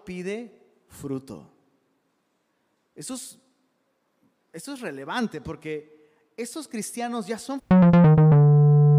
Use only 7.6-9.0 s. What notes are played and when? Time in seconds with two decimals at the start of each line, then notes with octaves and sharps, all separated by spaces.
7.71 F#3
7.82 F3
7.93 F3
8.04 D#3
8.18 D#3
8.32 D3